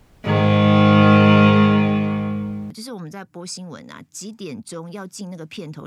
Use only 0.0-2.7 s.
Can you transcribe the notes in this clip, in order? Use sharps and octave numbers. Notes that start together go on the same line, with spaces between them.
G#2 D#3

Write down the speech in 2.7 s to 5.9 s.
就是我们在播新闻啊，几点钟要进那个片头？